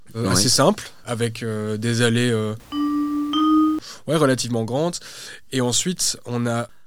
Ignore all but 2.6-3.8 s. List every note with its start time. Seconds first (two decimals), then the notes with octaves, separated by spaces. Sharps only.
2.72 D4
3.33 D#4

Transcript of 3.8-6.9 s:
ouais, relativement grandes. Et ensuite, on a